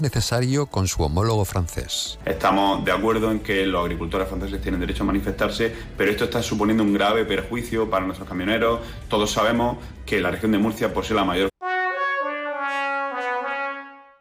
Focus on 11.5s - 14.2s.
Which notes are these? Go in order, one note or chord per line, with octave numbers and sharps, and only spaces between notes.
F#4
C#5
D4
C#4
B3
C#4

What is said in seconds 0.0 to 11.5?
necesario con su homólogo francés. Estamos de acuerdo en que los agricultores franceses tienen derecho a manifestarse, pero esto está suponiendo un grave perjuicio para nuestros camioneros. Todos sabemos que la región de Murcia posee la mayor